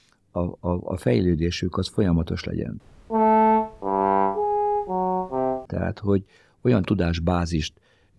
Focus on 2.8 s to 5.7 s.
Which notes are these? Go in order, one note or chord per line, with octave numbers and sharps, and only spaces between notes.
A3
G2
G#4
F#3
C3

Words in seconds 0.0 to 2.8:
a, a fejlődésük az folyamatos legyen.